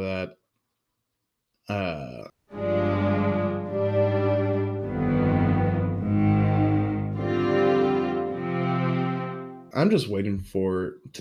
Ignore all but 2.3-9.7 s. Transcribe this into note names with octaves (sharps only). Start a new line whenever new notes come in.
G1 G2 F3 G#3 D4
G#2 G3 D4
G1 F2 D#3 B3
G#1 G#2 D#3
F2 D3 G3 C4 F4
C3 F3 C4